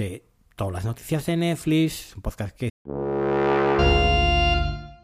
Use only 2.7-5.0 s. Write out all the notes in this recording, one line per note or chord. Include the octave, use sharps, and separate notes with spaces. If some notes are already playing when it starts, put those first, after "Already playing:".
C#2
G#1 D2 F4 F5